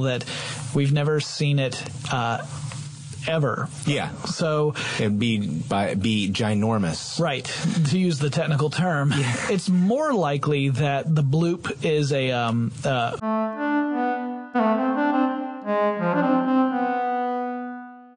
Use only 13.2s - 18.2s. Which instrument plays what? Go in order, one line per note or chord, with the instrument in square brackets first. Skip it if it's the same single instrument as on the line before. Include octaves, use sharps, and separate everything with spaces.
[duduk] A3
D4
B3
B3
A3
C4
D4
C4
G#3
F3
D4
C4
C4
B3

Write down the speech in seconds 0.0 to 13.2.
that we've never seen it uh, ever. Yeah. So It'd be by be ginormous. Right, to use the technical term, it's more likely that the bloop is a um, uh,